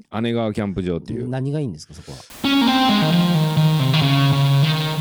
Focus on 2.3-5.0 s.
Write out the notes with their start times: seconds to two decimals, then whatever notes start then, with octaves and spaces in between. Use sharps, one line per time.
2.45 C#4
2.61 A#3
2.67 C4
2.89 G#3
3.02 D#3
3.12 F3
3.35 D#3
3.57 D#3
3.80 C3
3.93 D#3
4.02 C#3
4.33 C#3
4.62 D#3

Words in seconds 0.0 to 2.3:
姉川キャンプ場っていう。何がいいんですか、そこは？